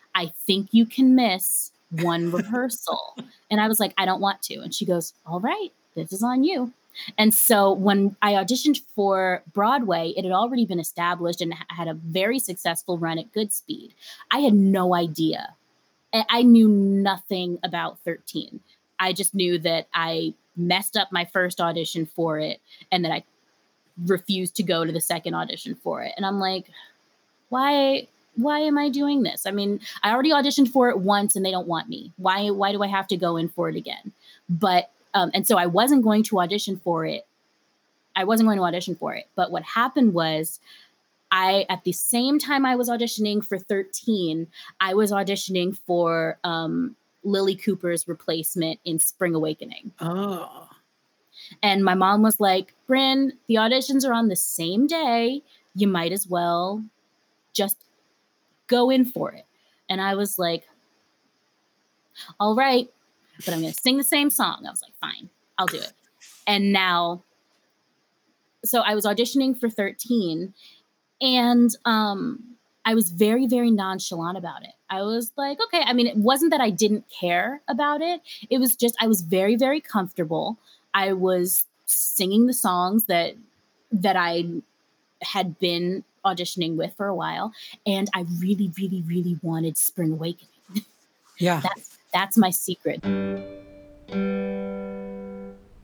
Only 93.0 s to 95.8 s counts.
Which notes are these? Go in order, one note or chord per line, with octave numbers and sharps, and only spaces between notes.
G2 C#3 G3
D5
G3 B3